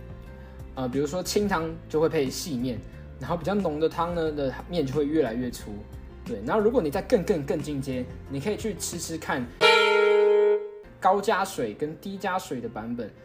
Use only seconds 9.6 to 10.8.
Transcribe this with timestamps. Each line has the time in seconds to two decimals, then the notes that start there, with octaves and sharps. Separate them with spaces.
9.61 G#3 A4 A#4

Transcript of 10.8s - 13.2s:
高加水跟低加水的版本。